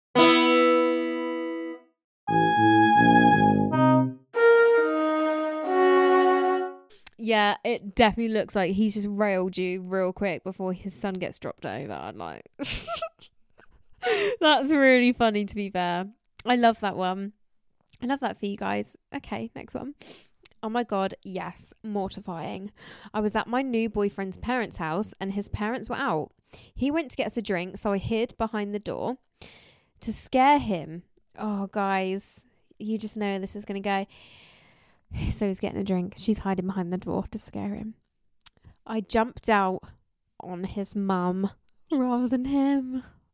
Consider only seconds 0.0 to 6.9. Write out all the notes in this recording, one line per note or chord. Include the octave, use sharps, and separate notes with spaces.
B3 E4
A1 G#5
A2
A#1
G#1
C3 D#4
A#4
D#4
C#4 F#4